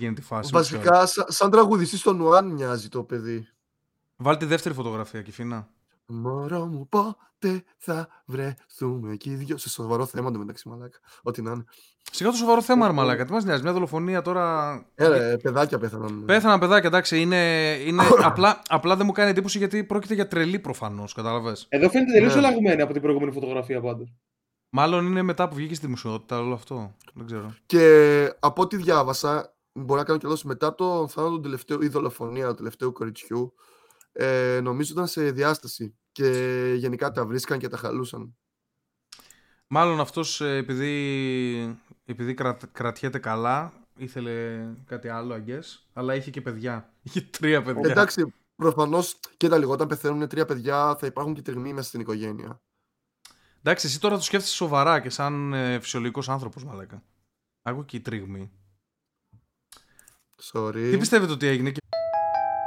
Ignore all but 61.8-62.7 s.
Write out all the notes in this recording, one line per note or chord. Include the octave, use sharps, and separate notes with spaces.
E5
G#5
G5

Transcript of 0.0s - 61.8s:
γίνεται η φάση. Βασικά, σαν, σαν τραγουδιστής στον Ουάν μοιάζει το παιδί. Βάλτε τη δεύτερη φωτογραφία, Κιφίνα. Μωρό μου πότε θα βρεθούμε; Εκεί δυο σε σοβαρό θέμα το μεταξύ μαλάκα. Ό,τι να είναι. Σιγά το σοβαρό θέμα, ρε μαλάκα. Τι μας νοιάζει, μια δολοφονία τώρα. Ε, παιδάκια πέθαναν. Πέθαναν παιδάκια, εντάξει. Είναι, είναι απλά, απλά δεν μου κάνει εντύπωση γιατί πρόκειται για τρελή προφανώς. Κατάλαβες. Εδώ φαίνεται τελείως ναι. αλλαγμένη από την προηγούμενη φωτογραφία πάντως. Μάλλον είναι μετά που βγήκε στη δημοσιότητα όλο αυτό. Δεν ξέρω. Και από ό,τι διάβασα, μπορεί να κάνω και λάθος μετά το θάνατο του τελευταίου ή δολοφονία του τελευταίου κοριτσιού, ε, νομίζω ήταν σε διάσταση και γενικά τα βρίσκαν και τα χαλούσαν. Μάλλον αυτός ε, επειδή, επειδή κρατιέται καλά ήθελε κάτι άλλο αγγές, αλλά είχε και παιδιά. Είχε τρία παιδιά. Εντάξει, προφανώς και τα λίγο. Όταν πεθαίνουν τρία παιδιά θα υπάρχουν και τριγμοί μέσα στην οικογένεια. Εντάξει, εσύ τώρα το σκέφτεσαι σοβαρά και σαν ε, φυσιολογικός άνθρωπος, μαλάκα. Άκου και η τρίγμη. Sorry. Τι πιστεύετε ότι έγινε και